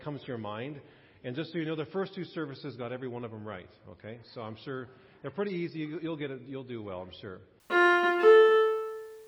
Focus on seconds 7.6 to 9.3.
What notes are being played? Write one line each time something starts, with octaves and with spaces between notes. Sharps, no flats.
F4
A4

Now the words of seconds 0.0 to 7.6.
comes to your mind. And just so you know, the first two services got every one of them right. Okay, so I'm sure they're pretty easy. You'll get it. You'll do well, I'm sure.